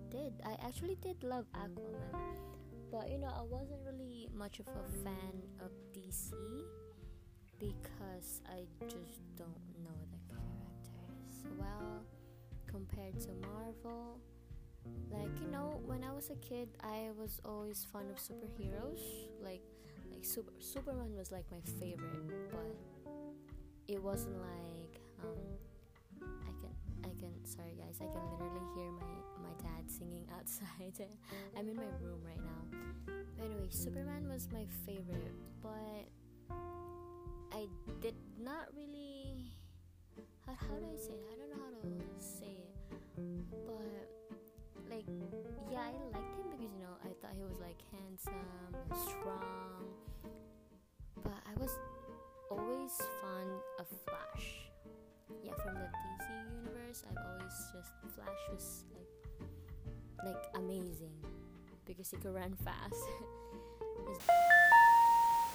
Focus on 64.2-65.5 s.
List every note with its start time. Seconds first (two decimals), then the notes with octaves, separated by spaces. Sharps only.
64.29 F5
64.50 A6
64.72 A#5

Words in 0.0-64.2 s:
did. I actually did love Aquaman. But you know, I wasn't really much of a fan of DC because I just don't know the characters well compared to Marvel. Like you know, when I was a kid, I was always fond of superheroes. Like like super Superman was like my favorite, but it wasn't like um, I can I can sorry guys I can literally hear my my dad singing outside. I'm in my room right now. Anyway, Superman was my favorite, but I did not really how, how do I say it? I don't know how to say it. But like yeah, I liked him because you know I thought he was like handsome, strong. But I was always fond of Flash. Yeah, from the DC universe, I've always just Flash was like like amazing because he could run fast. Because